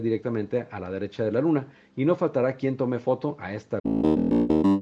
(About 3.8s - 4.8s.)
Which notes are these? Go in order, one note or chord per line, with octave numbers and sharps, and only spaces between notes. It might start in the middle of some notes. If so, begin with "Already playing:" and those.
A1
D#2
E1
A#1
D#2
G2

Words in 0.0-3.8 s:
directamente a la derecha de la Luna y no faltará quien tome foto a esta